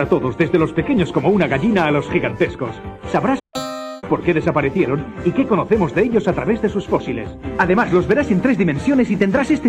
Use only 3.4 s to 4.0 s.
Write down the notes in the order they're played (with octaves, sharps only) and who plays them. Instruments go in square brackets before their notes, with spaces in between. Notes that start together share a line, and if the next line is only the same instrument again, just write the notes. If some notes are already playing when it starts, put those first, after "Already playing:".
[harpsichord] C4 [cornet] D#5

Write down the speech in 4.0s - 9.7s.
por qué desaparecieron y qué conocemos de ellos a través de sus fósiles. Además, los verás en tres dimensiones y tendrás este